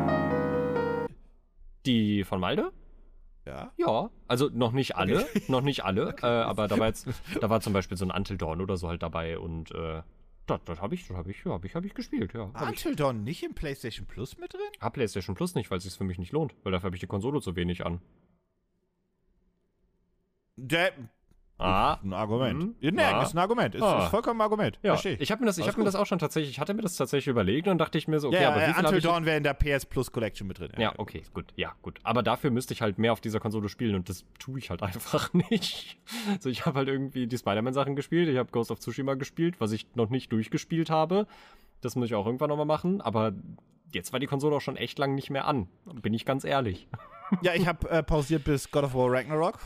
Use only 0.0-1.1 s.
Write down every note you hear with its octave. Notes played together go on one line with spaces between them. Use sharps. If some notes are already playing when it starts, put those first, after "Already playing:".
Already playing: F2 D#3 G#3 C#4 F5
D#5
B4
B4
A#4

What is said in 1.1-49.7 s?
habe. Die von Malde? Ja. Ja, also noch nicht alle, noch nicht alle, äh, aber da war jetzt, da war zum Beispiel so ein Until Dawn oder so halt dabei und äh, das, das habe ich, das habe ich, ja, habe ich, hab ich gespielt, ja. Hab Until Dawn nicht im PlayStation Plus mit drin? hab PlayStation Plus nicht, weil es sich für mich nicht lohnt, weil dafür habe ich die Konsole zu wenig an. Der, Ah, ein Argument. Ja, nee, Ah. ist ein Argument. Ist, Ah. ist vollkommen ein Argument. Ja, ich habe mir das, ich habe mir das auch schon tatsächlich, ich hatte mir das tatsächlich überlegt und dachte ich mir so, okay, ja, ja, aber wie viel hab Until Dawn wäre in der PS Plus Collection mit drin. Ja, okay, gut, ja, gut. Aber dafür müsste ich halt mehr auf dieser Konsole spielen und das tue ich halt einfach nicht. Also ich habe halt irgendwie die Spider-Man-Sachen gespielt, ich habe Ghost of Tsushima gespielt, was ich noch nicht durchgespielt habe. Das muss ich auch irgendwann nochmal machen, aber jetzt war die Konsole auch schon echt lang nicht mehr an, bin ich ganz ehrlich. Ja, ich habe äh, pausiert bis God of War Ragnarok.